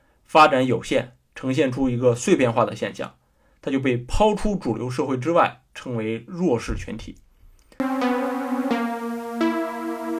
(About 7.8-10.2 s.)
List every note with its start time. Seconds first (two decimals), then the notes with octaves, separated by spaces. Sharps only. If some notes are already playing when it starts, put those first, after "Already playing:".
Already playing: C4 C#4
8.01 B3
8.71 A#3
9.41 E4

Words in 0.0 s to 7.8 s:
发展有限，呈现出一个碎片化的现象，它就被抛出主流社会之外，称为弱势群体。